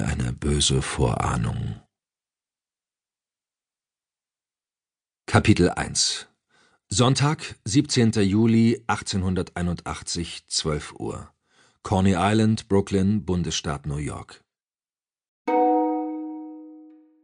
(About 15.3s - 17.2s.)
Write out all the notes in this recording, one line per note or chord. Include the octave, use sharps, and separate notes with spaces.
D#4 B4 F#5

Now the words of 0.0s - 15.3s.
eine böse Vorahnung. Kapitel 1 Sonntag, 17. Juli 1881, 12 Uhr. Coney Island, Brooklyn, Bundesstaat New York.